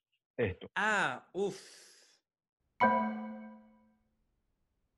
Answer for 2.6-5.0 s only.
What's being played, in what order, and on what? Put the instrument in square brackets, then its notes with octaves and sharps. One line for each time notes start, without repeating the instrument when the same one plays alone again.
[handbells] A3 C5 F#5 B5 C#7